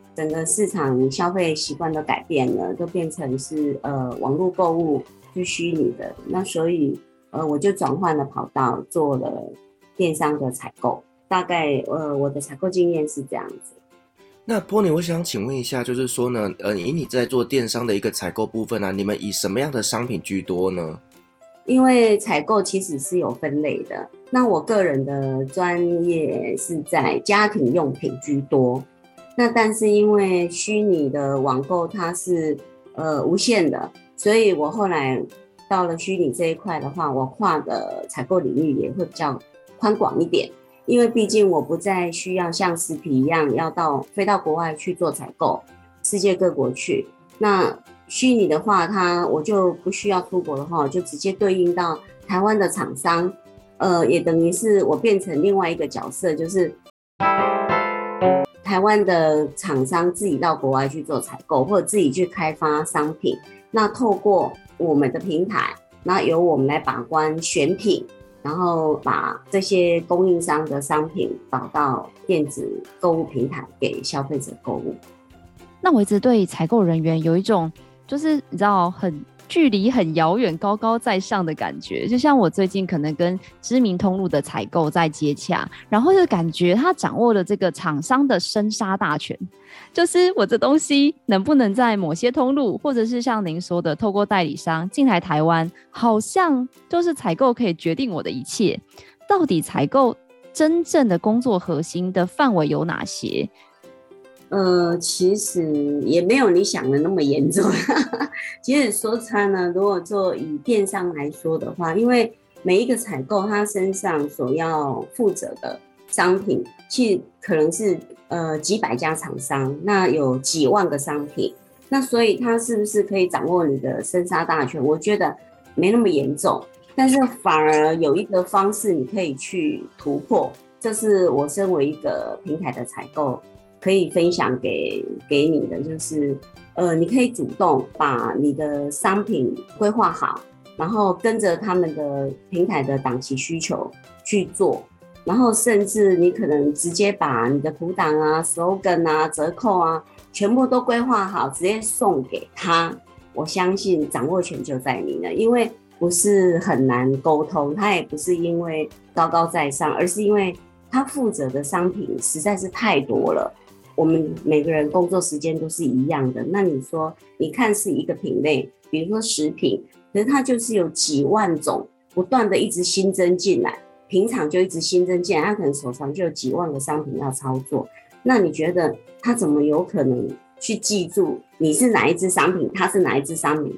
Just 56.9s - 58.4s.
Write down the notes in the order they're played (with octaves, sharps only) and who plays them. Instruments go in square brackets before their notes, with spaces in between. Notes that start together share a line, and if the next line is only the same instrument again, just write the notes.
[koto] G3 E4 A4
[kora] G#3 G4 C5
[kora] F4 C5 [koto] A4 B4 F5
[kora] C#3 F#3